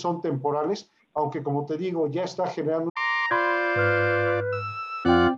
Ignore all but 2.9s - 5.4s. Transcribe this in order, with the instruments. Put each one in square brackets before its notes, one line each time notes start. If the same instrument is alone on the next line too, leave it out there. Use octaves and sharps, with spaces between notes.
[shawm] A#5 [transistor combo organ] C6 D6
[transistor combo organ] F4 D5 [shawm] C5 [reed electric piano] B5 C6 G#6
[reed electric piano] G#2 F6 [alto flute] B4
[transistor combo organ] E6
[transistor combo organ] F2 F#5 [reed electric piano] C4 G5 [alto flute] F4 [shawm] D5